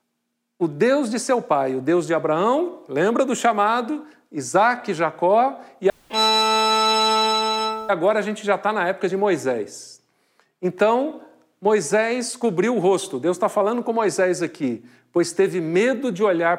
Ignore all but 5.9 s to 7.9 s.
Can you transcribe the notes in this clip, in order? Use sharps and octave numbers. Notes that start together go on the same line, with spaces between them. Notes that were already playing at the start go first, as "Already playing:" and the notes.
A3 E6